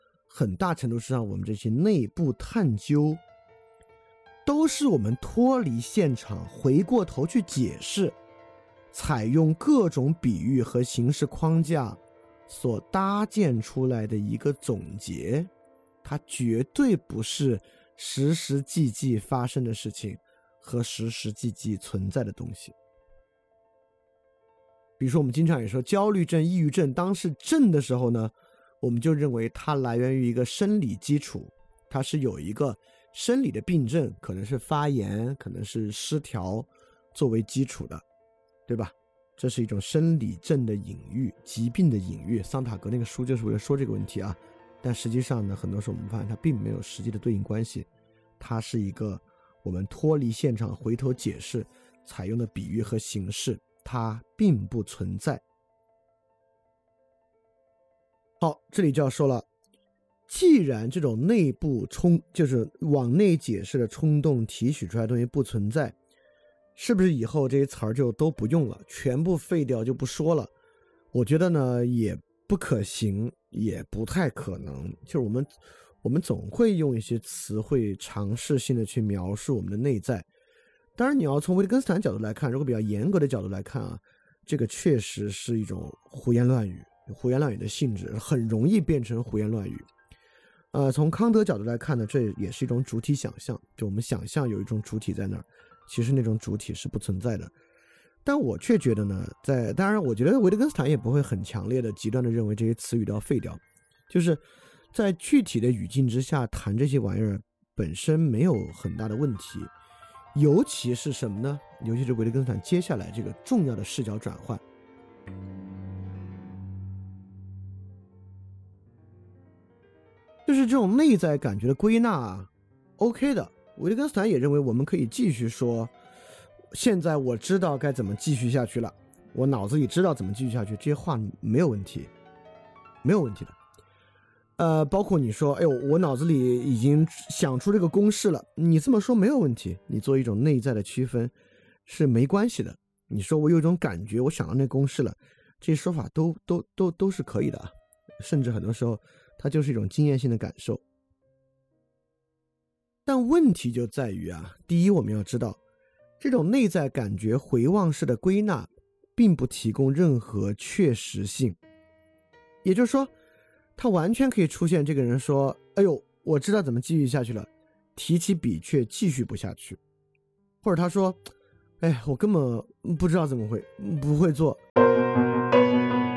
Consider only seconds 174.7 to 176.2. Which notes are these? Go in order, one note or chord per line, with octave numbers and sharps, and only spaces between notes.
B2 A#4 C5
B2
B2
B2
B3 B4 C#5
B2
B3